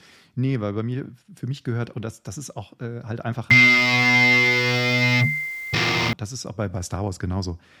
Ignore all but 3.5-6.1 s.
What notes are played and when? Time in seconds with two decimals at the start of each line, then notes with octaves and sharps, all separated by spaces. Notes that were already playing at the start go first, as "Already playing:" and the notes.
3.51 B2 C7
5.74 E2 A#2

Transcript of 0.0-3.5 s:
Nee, weil bei mir, für mich gehört, und das, das ist auch äh, halt einfach,